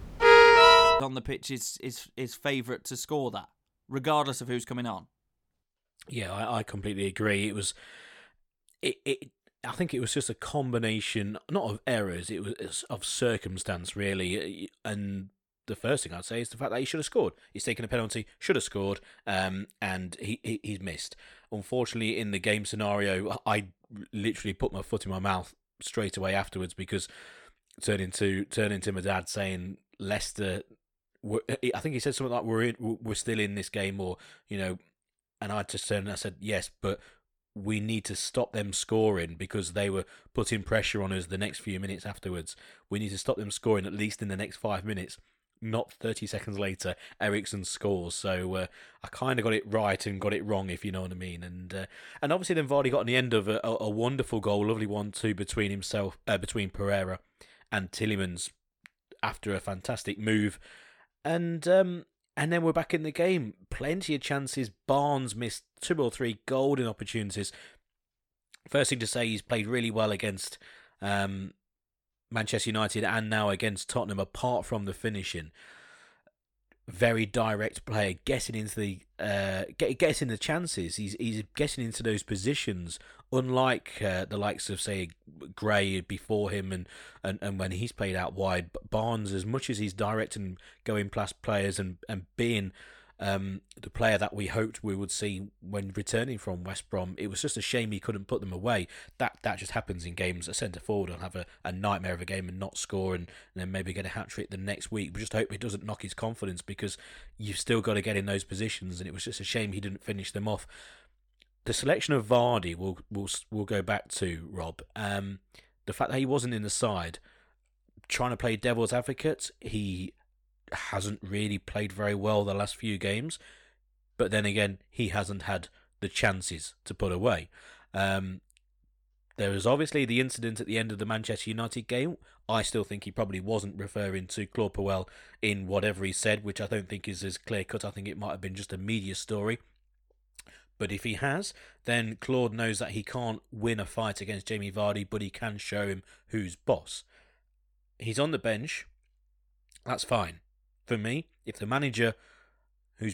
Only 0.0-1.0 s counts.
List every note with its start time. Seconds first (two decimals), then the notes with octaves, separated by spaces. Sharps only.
0.22 G#4 A#4
0.57 E5 B5